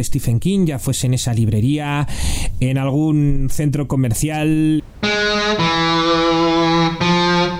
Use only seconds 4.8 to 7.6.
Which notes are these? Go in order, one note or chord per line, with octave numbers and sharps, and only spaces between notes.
G#3
E3
F3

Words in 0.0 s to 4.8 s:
Stephen King, ya fuese en esa librería, en algún centro comercial,